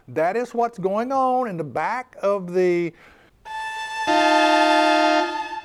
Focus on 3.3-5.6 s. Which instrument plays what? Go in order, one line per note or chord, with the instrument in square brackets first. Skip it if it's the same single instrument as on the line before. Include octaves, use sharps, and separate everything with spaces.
[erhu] A5
[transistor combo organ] D#4 F4